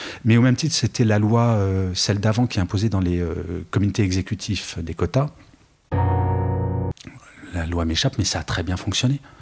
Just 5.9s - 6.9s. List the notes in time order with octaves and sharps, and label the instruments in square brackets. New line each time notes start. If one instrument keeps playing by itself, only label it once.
[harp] A#1 F#2 B2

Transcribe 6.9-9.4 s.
La loi m'échappe, mais ça a très bien fonctionné.